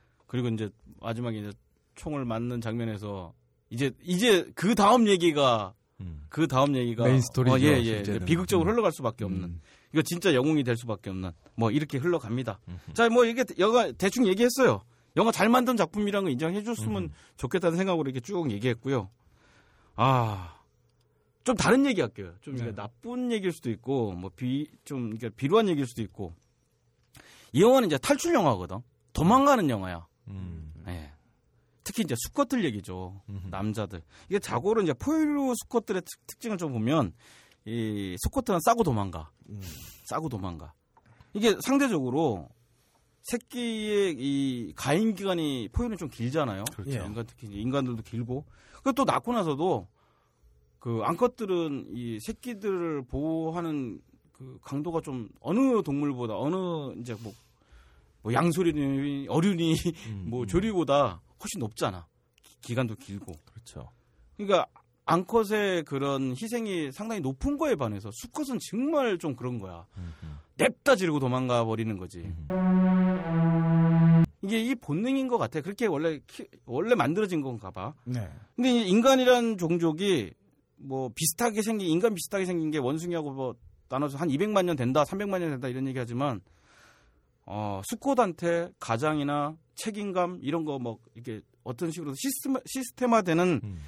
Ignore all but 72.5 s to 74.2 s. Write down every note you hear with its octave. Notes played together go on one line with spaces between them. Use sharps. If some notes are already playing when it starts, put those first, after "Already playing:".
Already playing: F#3
E3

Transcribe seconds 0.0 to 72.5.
그리고 이제 마지막에 이제 총을 맞는 장면에서 이제 이제 그 다음 얘기가 음. 그 다음 얘기가 메인 스토리죠, 어, 예, 예. 실제는. 비극적으로 음. 흘러갈 수밖에 없는 이거 진짜 영웅이 될 수밖에 없는 뭐 이렇게 흘러갑니다. 자뭐 이게 영화 대충 얘기했어요. 영화 잘 만든 작품이라는 거 인정해 줬으면 좋겠다는 생각으로 이렇게 쭉 얘기했고요. 아. 좀 다른 얘기 할게요. 좀 이게 나쁜 얘기일 수도 있고, 뭐, 비, 좀, 이게 비루한 얘기일 수도 있고. 이 영화는 이제 탈출 영화거든. 도망가는 영화야. 음. 예. 특히 이제 수컷들 얘기죠. 남자들. 이게 자고로 이제 포유류 수컷들의 특, 특징을 좀 보면, 이 수컷들은 싸고 도망가. 싸고 도망가. 이게 상대적으로 새끼의 이 가임 기간이 포유는 좀 길잖아요. 그렇죠. 인간 특히 인간들도 길고. 그리고 또 낳고 나서도 그 암컷들은 이 새끼들을 보호하는 그 강도가 좀 어느 동물보다 어느 이제 뭐, 뭐 양소리니 어류니 뭐 조리보다 훨씬 높잖아. 기- 기간도 길고. 그렇죠. 그러니까 암컷의 그런 희생이 상당히 높은 거에 반해서 수컷은 정말 좀 그런 거야. 냅다 지르고 도망가 버리는 거지.